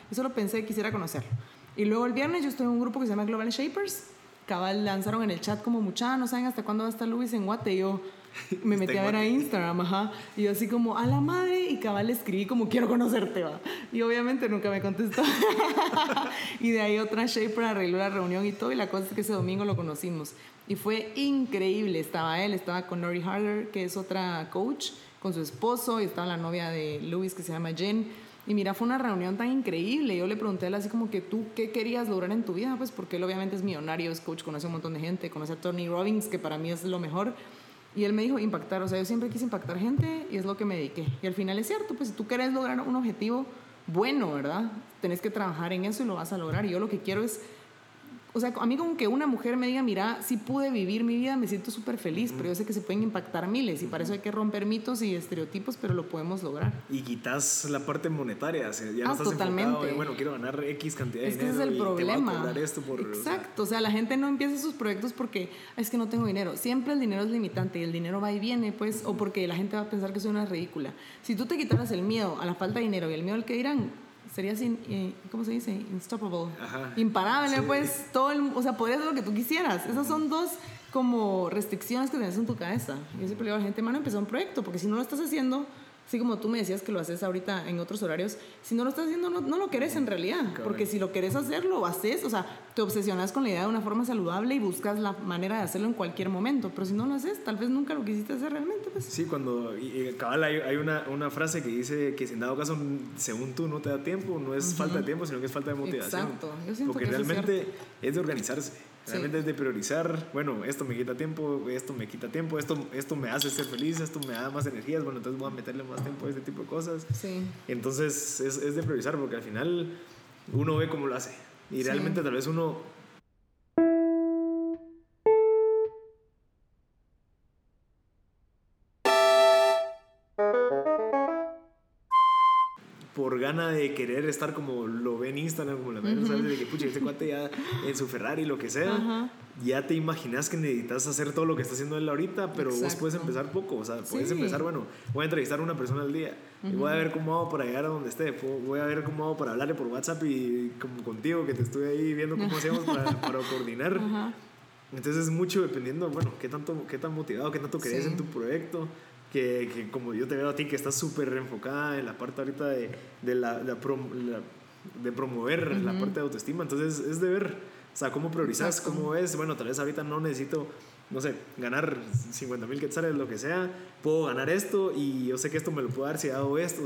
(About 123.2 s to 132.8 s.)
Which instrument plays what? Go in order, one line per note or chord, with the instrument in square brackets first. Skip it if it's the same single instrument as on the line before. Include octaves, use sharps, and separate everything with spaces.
[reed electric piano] E4
A4
[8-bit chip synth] G4 A5 [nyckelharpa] E5
[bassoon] G#3
B3
C#3
D#4
A3
C#4
E4
[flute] C6